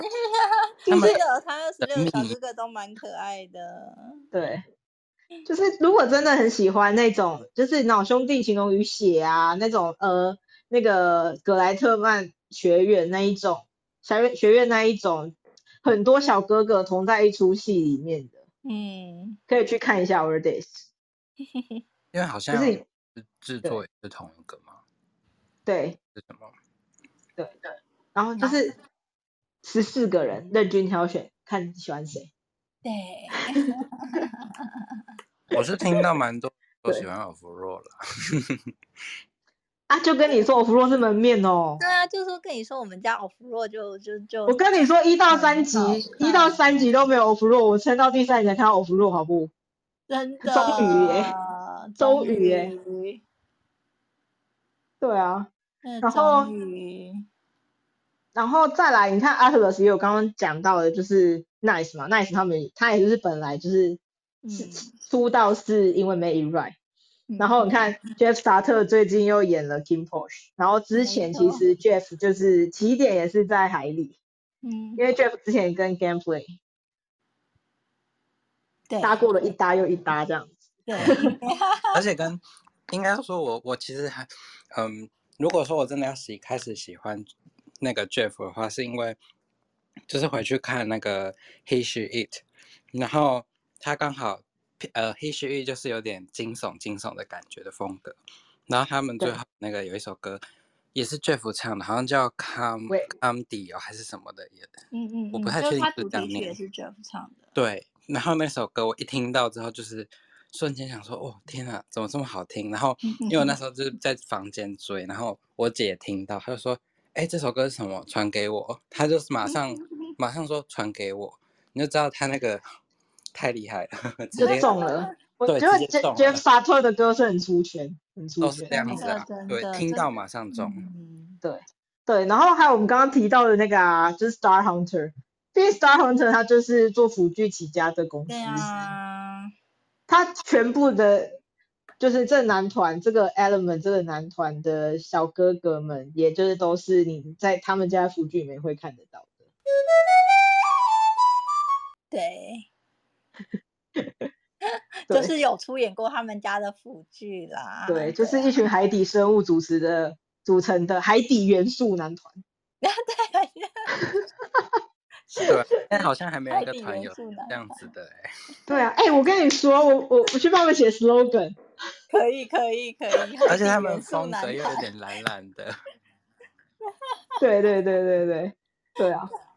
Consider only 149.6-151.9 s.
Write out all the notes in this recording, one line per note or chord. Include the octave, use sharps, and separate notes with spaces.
C#5
E5
F#5
G5
D6
C#6
B5
A5
B5
D6
C#6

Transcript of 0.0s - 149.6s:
他们这个他二十六小哥哥都蛮可爱的，对，就是如果真的很喜欢那种，就是那种兄弟情浓于血啊，那种呃那个格莱特曼学院那一种，学院学院那一种，很多小哥哥同在一出戏里面的，嗯，可以去看一下《Our Days》。因为好像是制制作也是同一个嘛，对是什么？对对，然后就是十四个人任君挑选，看你喜欢谁。对，我是听到蛮多 都喜欢 Off Road 了，啊，就跟你说，我弗洛是门面哦。对啊，就说跟你说我们家 off road 就就就我跟你说，一到三集 一到三集都没有 off road，我撑到第三集才看到 off road，好不？真的终于耶终于耶。对啊，然后 然后再来，你看 Atlas 也有刚刚讲到的，就是 Nice 嘛，Nice 他们他也就是本来就是 是嗯 出道是因为 Made It Right，嗯。然后你看 Jeff Starter 最近又演了 Kim Porsche，然后之前其实 Jeff 就是起点也是在海里，嗯。因为 Jeff 之前跟 Gameplay 对。搭过了一搭又一搭这样。子。对。而且跟应该说我我其实还嗯，如果说我真的要喜开始喜欢 那个 Jeff 的话，是因为 就是回去看那个 He She It，然后他刚好 呃 He She It 就是有点惊悚惊悚的感觉的风格，然后他们最后那个有一首歌 也是 Jeff 唱的，好像叫 Come 喂 Come D 哦还是什么的也嗯嗯，我不太确定是他主题曲这样念。也是 Jeff 唱的，对，然后那首歌我一听到之后，就是 瞬间想说，哦天呐，怎么这么好听？然后因为我那时候就是在房间追，然后我姐听到，她就说，哎，这首歌是什么？传给我。她就是马上马上说传给我，你就知道她那个太厉害了， 直就接中了。我对觉得直接 Jeff 中 Jeff 了 Starter 的歌是很出圈，很出都是这圈。样子啊对听到马上中。嗯，对 对，然后还有我们刚刚提到的那个啊，就是 Star Hunter，因为 Star Hunter 它就是做辅具起家的公司，对啊，它全部的，就是这男团这个 Element 这个男团的小哥哥们，也就是都是你在他们家的辅具里面会看得到的。